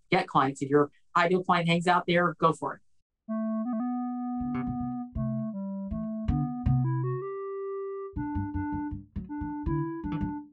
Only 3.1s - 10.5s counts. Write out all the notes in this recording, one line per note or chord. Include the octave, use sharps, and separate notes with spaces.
A3
B3
A3
B3
D3
C3
B2
C3
C3 A3
G3
E3 A3
D3 B3
C3 B3
E4
F#4
G4
B2 D4
G2
F#2 D4
F#2
G2
F#3
D4
E3
D3 E4
F#3 D4
E3
F#3